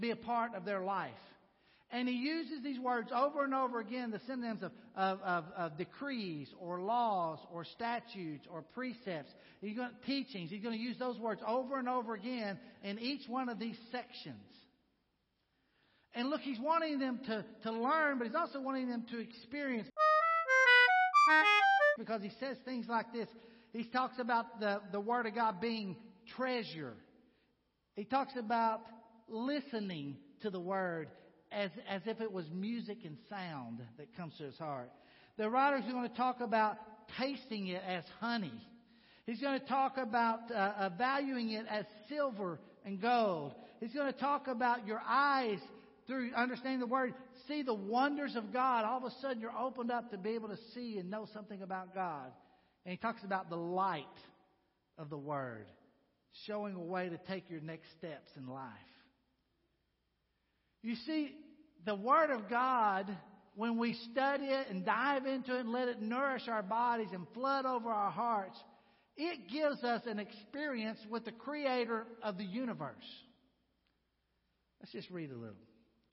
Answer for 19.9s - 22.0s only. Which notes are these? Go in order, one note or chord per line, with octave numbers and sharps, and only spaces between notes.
D#5
E5
C5
B4
F#5
D6
D#4
G#4
G5
D5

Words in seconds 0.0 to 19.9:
be a part of their life. And he uses these words over and over again, the synonyms of, of, of, of decrees or laws or statutes or precepts. He's going, teachings. He's going to use those words over and over again in each one of these sections. And look, he's wanting them to, to learn, but he's also wanting them to experience